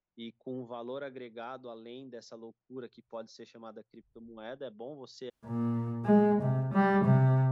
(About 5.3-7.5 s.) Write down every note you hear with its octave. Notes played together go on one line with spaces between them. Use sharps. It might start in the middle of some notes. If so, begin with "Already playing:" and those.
A#2
G#3
C3
G3
C3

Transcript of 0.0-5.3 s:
e com valor agregado além dessa loucura que pode ser chamada criptomoeda, é bom você